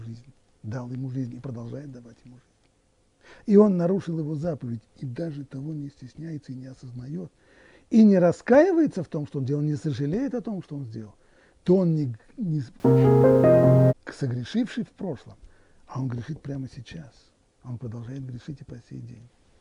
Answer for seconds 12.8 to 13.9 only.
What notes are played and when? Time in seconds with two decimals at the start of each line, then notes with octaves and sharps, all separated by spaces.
12.84 C3 A#4
13.04 A#3 G#4
13.24 C3 C5
13.43 F3 D#5
13.63 C3 D#5